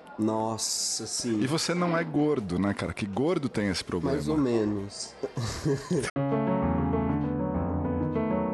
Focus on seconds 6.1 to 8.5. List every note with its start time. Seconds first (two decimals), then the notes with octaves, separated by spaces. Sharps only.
6.16 C#3
6.32 A3
6.47 F#3
6.62 E2
6.78 C#3
6.93 A3
7.09 D3
7.24 B3
7.39 F#3
7.54 F2
7.70 D3
7.85 B3
8.00 D#3
8.15 A3
8.30 F#3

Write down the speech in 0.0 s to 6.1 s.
Nossa, E sim. você não é gordo, né, cara? Que gordo tem esse problema. Mais ou menos.